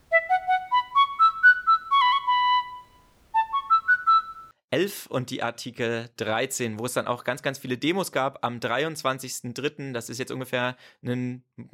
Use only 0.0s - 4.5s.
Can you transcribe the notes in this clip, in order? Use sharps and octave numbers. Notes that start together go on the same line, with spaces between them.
E5
F#5
F#5
B5
C#6
E6
F#6
E6
C#6
B5
C#6
B5
A5
C#6
E6
F#6
E6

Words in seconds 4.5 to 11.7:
11 und die Artikel 13, wo es dann auch ganz, ganz viele Demos gab am 23.03., das ist jetzt ungefähr ein